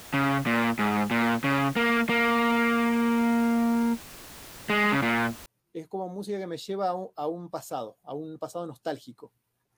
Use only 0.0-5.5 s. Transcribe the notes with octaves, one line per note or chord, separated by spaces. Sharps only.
C#3
A#2
G#2
A#2
C#3
A#3
A#3
G#3
C#3
A#2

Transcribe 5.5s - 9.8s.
es como música que me lleva a un, a un pasado, a un pasado nostálgico,